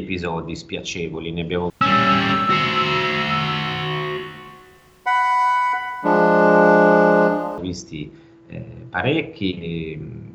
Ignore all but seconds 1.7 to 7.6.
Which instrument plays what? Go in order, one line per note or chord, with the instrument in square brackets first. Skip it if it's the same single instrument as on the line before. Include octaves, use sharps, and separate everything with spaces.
[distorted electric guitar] G3 C#4 [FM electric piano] E6
[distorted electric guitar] F#4 C5
[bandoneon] F#5 B5
F3 G#3 D4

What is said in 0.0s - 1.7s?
episodi spiacevoli, ne abbiamo